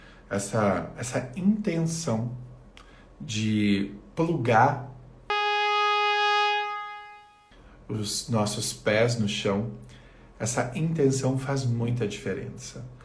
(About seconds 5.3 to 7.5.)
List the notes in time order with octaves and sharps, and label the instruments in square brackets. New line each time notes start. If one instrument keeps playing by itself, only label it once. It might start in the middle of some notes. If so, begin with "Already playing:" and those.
Already playing: [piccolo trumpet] G#4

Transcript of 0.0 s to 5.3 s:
essa, essa intenção de plugar